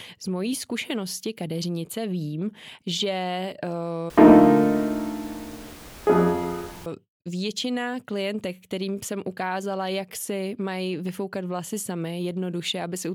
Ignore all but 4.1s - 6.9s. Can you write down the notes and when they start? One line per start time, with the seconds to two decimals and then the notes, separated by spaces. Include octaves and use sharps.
4.17 D3 A3 A#3 D#4 F4
6.07 F2 G#4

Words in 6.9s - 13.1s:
většina klientek, kterým jsem ukázala, jak si mají vyfoukat vlasy sami jednoduše, aby si u